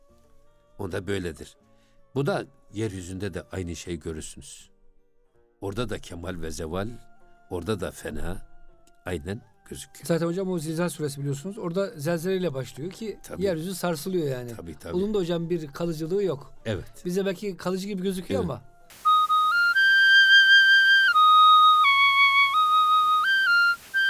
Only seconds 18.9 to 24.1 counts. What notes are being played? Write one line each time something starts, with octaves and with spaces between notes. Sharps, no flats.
D#6
D#6
F6
G6
F6
D#6
C#6
D#6
G6
F6
G6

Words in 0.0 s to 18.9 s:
Onda böyledir. Bu da yeryüzünde de aynı şey görürsünüz. Orada da kemal ve zeval, orada da fena aynen gözüküyor. Zaten hocam o Zilzal suresi biliyorsunuz. Orada zelzeleyle başlıyor ki tabii. yeryüzü sarsılıyor yani. Tabii tabii. Onun da hocam bir kalıcılığı yok. Evet. Bize belki kalıcı gibi gözüküyor evet. ama